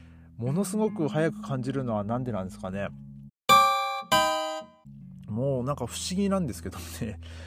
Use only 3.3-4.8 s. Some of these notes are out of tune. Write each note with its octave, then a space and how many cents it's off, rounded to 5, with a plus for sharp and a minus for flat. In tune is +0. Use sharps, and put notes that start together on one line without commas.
C#5 -25 G5 +15 D6 +0
D#4 +15 G5 +0 B5 +30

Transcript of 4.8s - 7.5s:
もうなんか不思議なんですけどね。